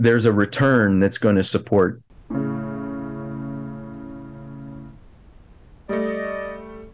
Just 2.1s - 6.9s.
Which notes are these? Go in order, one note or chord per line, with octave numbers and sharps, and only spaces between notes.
A2 C#3
G3 A3 D5 D#5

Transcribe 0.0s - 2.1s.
there's a return that's going to support